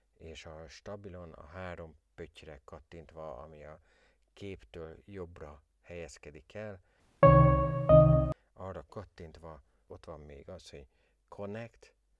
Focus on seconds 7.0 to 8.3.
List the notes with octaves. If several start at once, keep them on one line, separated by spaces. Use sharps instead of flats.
C2 C3 D#3 C#5
C2 C3 D#3 D#5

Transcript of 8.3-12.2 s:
arra kattintva ott van még az, hogy connect,